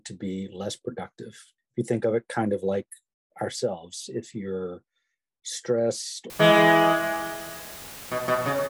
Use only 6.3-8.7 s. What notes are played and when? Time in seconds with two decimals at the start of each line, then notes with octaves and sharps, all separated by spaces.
6.39 E3 G#3
8.12 B2
8.28 B2
8.46 C#3